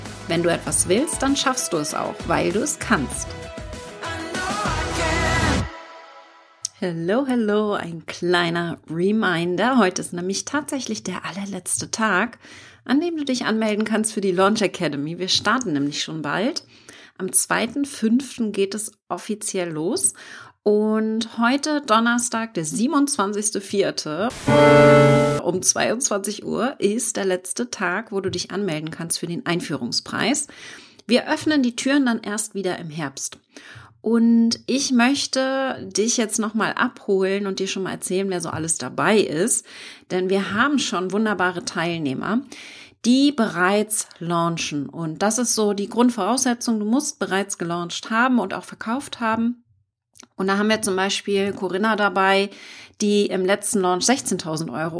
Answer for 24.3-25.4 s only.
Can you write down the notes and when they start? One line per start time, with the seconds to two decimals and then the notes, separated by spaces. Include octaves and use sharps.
24.48 C#3 A#3 C#4 D4 A4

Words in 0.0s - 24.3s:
Wenn du etwas willst, dann schaffst du es auch, weil du es kannst. Hallo, hallo, ein kleiner Reminder. Heute ist nämlich tatsächlich der allerletzte Tag, an dem du dich anmelden kannst für die Launch Academy. Wir starten nämlich schon bald. Am 2.5. geht es offiziell los. Und heute, Donnerstag, der 27.04.